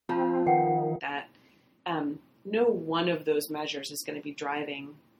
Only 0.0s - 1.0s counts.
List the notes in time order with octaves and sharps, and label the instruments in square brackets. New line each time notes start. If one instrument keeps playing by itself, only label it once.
[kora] F3 [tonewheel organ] C4 [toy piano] F4 A5
[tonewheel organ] D#3 [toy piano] B4 F#5 G5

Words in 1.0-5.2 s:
that. Um, no one of those measures is going to be driving